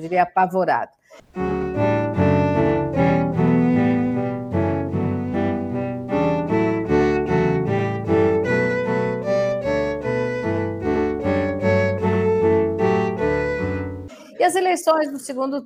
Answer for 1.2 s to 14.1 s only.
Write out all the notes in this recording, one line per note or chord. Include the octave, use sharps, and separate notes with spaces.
D2 C#3 F#3 F#4
A2 E3 G3 D4
F#2 C#3 F#3 A3 D4
D2 C#3 E3 A3
E2 B2 G3 C#4
E2 B2 F#3 A3 B3
A2 G3
B2 G3
F#2 C#3 E3 A3 C#4
G2 D3 F#3 A3 B3
F#2 E3 G3
B2 G3
E2 C#3 G3 D4
A2 F#3 A3 E4
D2 D3 A3 F#4
E2 C#3 F#3 A3 F#4
A2 G3 G4
F#2 E3 G3 A4
B2 F#3 A3 B4
B2 F#3 A3 B4
B2 G3 D5
D2 D3 A3 C#5
B2 A3 B4
G2 E3 A3
D2 D3 A3 F#4
F#2 D3 G3 C#5
G2 F#3 A3 C#5
G2 F#3 A3 A4
F#2 E3 A3
A2 F#3 A3 G4
D2 D3 A3 B4
F#2 D3 F#3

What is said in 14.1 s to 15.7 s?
E as eleições do segundo